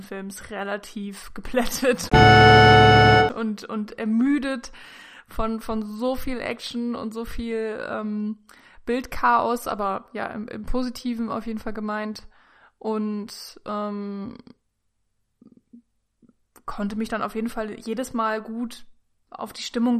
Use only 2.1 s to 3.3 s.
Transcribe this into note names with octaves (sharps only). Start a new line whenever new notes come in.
C#2 A2 A4 F#5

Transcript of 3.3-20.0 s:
und, und ermüdet von, von so viel Action und so viel ähm, Bildchaos, aber ja, im, im Positiven auf jeden Fall gemeint. Und ähm, konnte mich dann auf jeden Fall jedes Mal gut auf die Stimmung